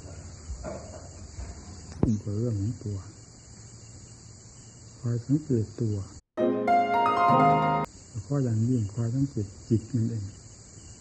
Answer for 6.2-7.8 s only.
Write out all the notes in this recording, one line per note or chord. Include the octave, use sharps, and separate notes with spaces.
A#2 G#3 C4 D#5
F5
A#5
D#6
C6
D#2 D#3 G#3 C4 A#5
F5
A#5
A#5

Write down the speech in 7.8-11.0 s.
แล้วก็อย่างยิ่งคอยสังเกตจิตมันเอง